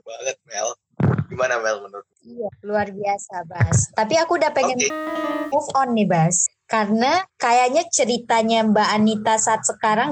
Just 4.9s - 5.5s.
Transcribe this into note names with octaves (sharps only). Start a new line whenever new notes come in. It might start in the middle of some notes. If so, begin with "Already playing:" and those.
Already playing: D#4
E4
D#4
D4
D#4